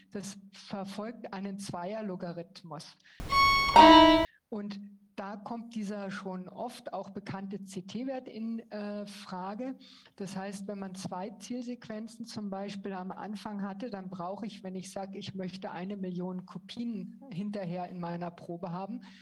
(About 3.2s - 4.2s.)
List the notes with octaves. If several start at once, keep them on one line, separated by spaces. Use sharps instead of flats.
C#6
D#4 E4 A#5